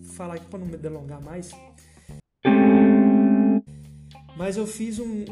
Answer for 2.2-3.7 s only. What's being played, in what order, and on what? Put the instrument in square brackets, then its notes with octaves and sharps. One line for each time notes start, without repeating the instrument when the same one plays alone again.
[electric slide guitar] G#3 A3 C4 C#4 G4 A4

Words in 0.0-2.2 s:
falar aqui para não me delongar mais.